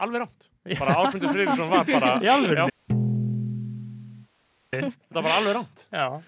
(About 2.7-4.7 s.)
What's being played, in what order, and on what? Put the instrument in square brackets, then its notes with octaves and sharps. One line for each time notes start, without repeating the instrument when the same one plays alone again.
[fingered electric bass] B2 G#3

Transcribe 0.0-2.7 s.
alveg rámt bara Ásmundur Friðriksson var bara já,